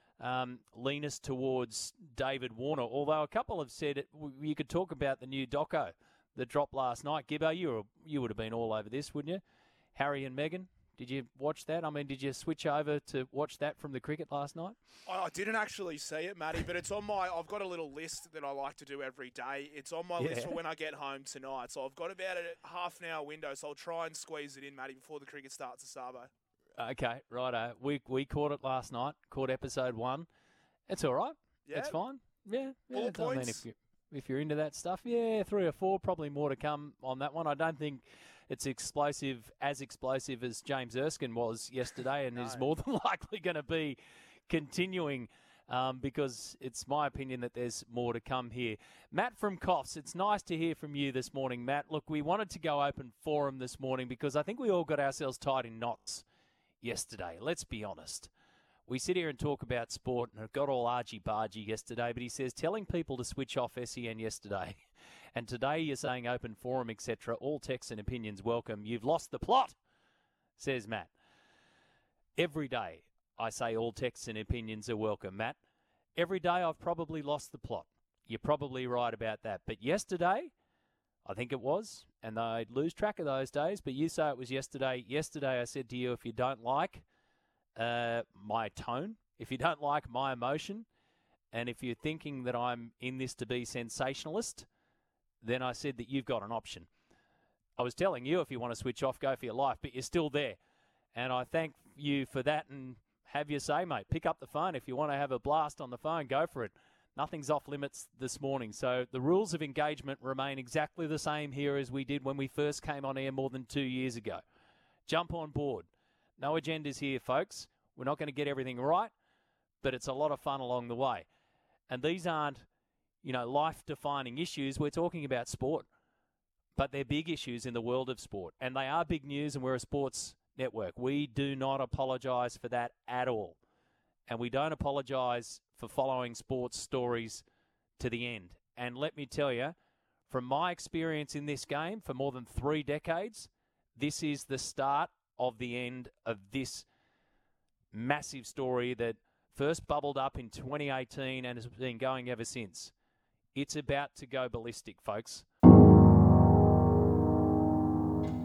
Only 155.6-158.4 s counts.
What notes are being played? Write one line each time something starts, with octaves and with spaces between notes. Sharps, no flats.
E2 G#2 D#3 F#3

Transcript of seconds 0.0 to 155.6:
um, lean us towards David Warner, although a couple have said you could talk about the new doco that dropped last night. Gibbo, you, were, you would have been all over this, wouldn't you? Harry and Meghan, did you watch that? I mean, did you switch over to watch that from the cricket last night? I didn't actually see it, Matty, but it's on my. I've got a little list that I like to do every day. It's on my yeah. list for when I get home tonight. So I've got about a half an hour window, so I'll try and squeeze it in, Matty, before the cricket starts at Sabo. Okay, righto. Uh, we we caught it last night. Caught episode one. It's all right. Yeah, it's fine. Yeah, yeah. Four points. Mean, if you if you're into that stuff, yeah, three or four, probably more to come on that one. I don't think it's explosive as explosive as James Erskine was yesterday, and no. is more than likely going to be continuing. Um, because it's my opinion that there's more to come here. Matt from Coffs, it's nice to hear from you this morning, Matt. Look, we wanted to go open forum this morning because I think we all got ourselves tied in knots yesterday. Let's be honest. We sit here and talk about sport and it got all argy bargy yesterday, but he says telling people to switch off SEN yesterday. And today you're saying open forum, etc. All texts and opinions welcome. You've lost the plot, says Matt. Every day I say all texts and opinions are welcome, Matt. Every day I've probably lost the plot. You're probably right about that. But yesterday, I think it was, and I'd lose track of those days, but you say it was yesterday. Yesterday I said to you, if you don't like uh, my tone, if you don't like my emotion, and if you're thinking that I'm in this to be sensationalist, then I said that you've got an option. I was telling you if you want to switch off, go for your life, but you're still there. And I thank you for that and have your say, mate. Pick up the phone. If you want to have a blast on the phone, go for it. Nothing's off limits this morning. So the rules of engagement remain exactly the same here as we did when we first came on air more than two years ago. Jump on board. No agendas here, folks. We're not going to get everything right, but it's a lot of fun along the way. And these aren't, you know, life defining issues. We're talking about sport, but they're big issues in the world of sport. And they are big news, and we're a sports network. We do not apologise for that at all. And we don't apologise for following sports stories to the end. And let me tell you, from my experience in this game for more than three decades, this is the start of the end of this massive story that first bubbled up in 2018 and has been going ever since. It's about to go ballistic, folks.